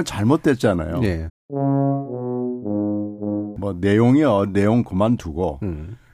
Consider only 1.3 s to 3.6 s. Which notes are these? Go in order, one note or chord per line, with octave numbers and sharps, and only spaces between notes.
C#3
B2
G#2
G#2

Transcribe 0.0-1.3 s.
잘못됐잖아요. 네.